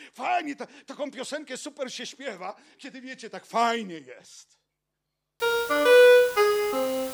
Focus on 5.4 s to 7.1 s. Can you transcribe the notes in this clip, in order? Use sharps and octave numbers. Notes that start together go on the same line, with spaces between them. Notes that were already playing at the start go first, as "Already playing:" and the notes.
A#4
D4
B4
G#4
C4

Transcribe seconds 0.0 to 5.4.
Fajnie, ta, taką piosenkę super się śpiewa, kiedy wiecie, tak fajnie jest.